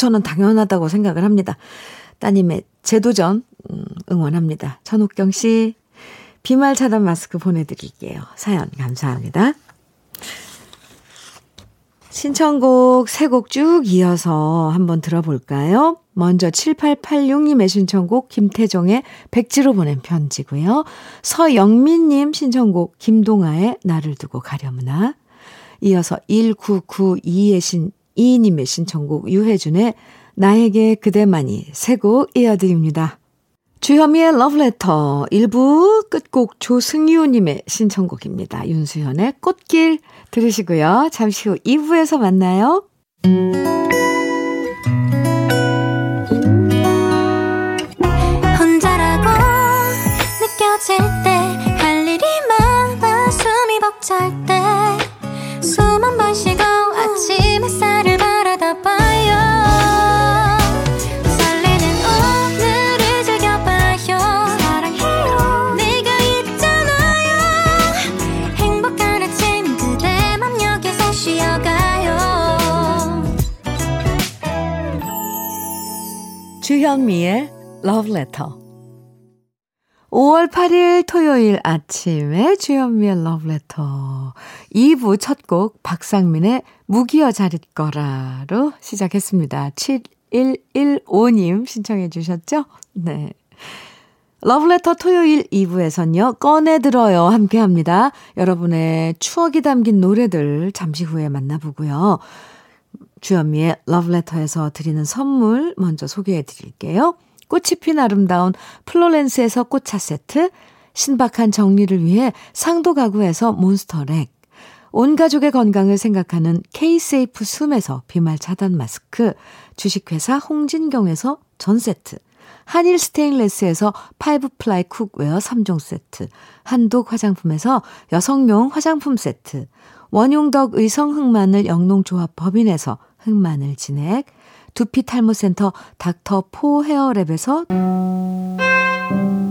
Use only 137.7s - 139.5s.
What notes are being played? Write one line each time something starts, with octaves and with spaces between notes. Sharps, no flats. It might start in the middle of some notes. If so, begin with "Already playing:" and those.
Already playing: F#3
C5
G3